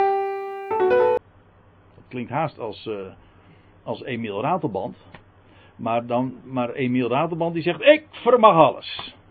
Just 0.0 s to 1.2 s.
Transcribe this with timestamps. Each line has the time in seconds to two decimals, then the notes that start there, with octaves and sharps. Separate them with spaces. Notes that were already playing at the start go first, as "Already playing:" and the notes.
Already playing: G4
0.71 A4
0.80 F#4
0.90 B4
1.00 A4